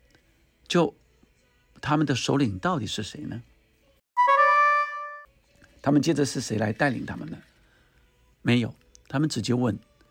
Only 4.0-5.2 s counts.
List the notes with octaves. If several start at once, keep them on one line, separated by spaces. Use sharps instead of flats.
B5
C#5
D5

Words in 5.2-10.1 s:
他们接着是谁来带领他们呢？没有，他们直接问